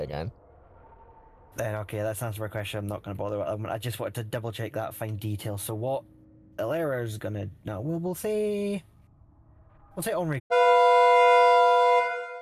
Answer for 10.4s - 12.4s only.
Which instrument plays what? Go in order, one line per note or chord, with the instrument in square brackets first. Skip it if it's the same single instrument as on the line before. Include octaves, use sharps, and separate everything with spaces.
[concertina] B4 F5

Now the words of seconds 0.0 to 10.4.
again. Then okay, that's answered my question. I'm not going to bother. with it. I just wanted to double check that fine detail. So what Ilera is going to no, we'll we'll say we'll say Henri